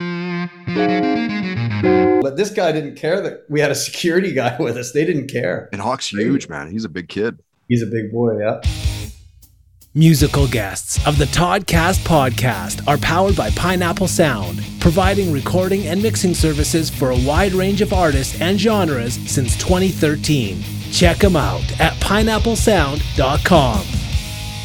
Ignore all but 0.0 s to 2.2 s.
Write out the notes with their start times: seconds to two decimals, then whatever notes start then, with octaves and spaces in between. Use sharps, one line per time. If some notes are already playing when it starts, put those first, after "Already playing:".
Already playing: F3
0.68 F3
0.75 F#3 D#4 G#4 C5 F5
0.89 F#3
1.03 C4
1.15 A#3
1.29 G#3
1.43 F#3
1.56 A#2
1.70 G#2
1.83 F#2 D#4 F#4 C5 F#5